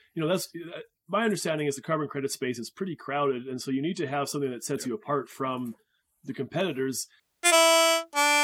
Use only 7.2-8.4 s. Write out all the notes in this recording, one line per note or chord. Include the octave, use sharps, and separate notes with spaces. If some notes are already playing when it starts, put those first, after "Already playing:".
F4
E4
D4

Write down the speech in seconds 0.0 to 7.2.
you know. That's my understanding is the carbon credit space is pretty crowded, and so you need to have something that sets yeah. you apart from the competitors.